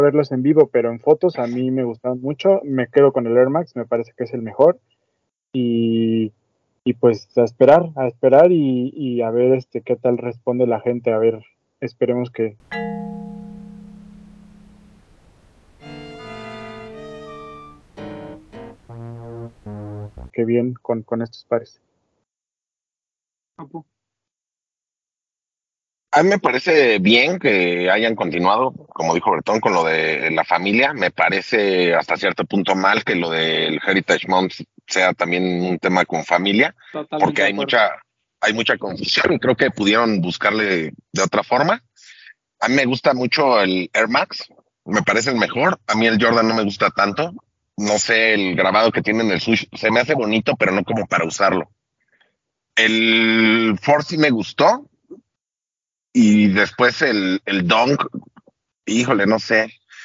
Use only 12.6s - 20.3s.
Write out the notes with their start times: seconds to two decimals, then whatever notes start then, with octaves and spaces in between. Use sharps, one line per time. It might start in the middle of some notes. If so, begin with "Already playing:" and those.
12.72 F3 G#3 A#4 F5
15.81 D3 E3 A#3 A4 F5
16.19 A#2 A3 B3 G4
16.93 D3 D#5
17.26 D6
17.97 G#2 B2 D3 D#3 F3 F#3
18.53 A2 C3 A#3 B3
18.89 A#2
19.66 G#2
20.17 B1